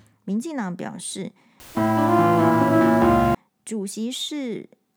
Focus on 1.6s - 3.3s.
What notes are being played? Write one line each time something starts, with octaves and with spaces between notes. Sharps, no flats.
A2 E4
D4
F4
E3
A#2 E4
C#4
E4
A#2
C#2 F4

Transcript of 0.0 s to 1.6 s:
民进党表示。